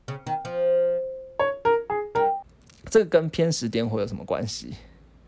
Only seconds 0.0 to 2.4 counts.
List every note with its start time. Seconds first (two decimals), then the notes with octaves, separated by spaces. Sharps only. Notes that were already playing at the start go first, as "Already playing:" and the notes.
0.08 C#3
0.27 D#3
0.45 F3
1.39 C#5
1.65 A#4
1.90 G#4
2.15 G3 A#4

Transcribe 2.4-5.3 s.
这个跟偏时点火有什么关系？